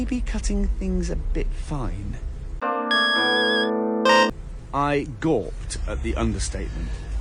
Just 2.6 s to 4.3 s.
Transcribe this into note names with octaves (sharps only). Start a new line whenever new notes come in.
A#3 C4 D4
A3 D5 G#6
A2 B3
D4 C5 A#5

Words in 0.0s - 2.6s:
be cutting things a bit fine.